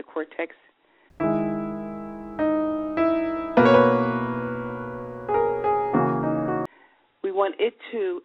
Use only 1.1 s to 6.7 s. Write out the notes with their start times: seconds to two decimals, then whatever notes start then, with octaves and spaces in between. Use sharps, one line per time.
1.20 D#3 G#3 E4
2.39 D#4
2.97 E4
3.57 B2 A#3 B4
3.65 C#5
3.74 B4
5.29 G#4
5.34 A#4
5.64 G#4
5.93 C#3 E3 A#3 F#4
6.23 D#4
6.48 F#4